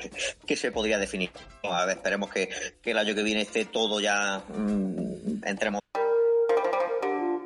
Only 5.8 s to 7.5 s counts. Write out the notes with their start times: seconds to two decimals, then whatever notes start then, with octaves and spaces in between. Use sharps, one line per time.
5.95 G3 A#4
6.48 F3 A#4
6.57 G3
6.61 F3 C5
6.73 G3
6.76 F3 C5
6.88 A#4
7.01 D3 G4
7.20 F4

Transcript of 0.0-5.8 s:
se, que se podría definir. A ver, esperemos que, que el año que viene esté todo ya, mm, entremos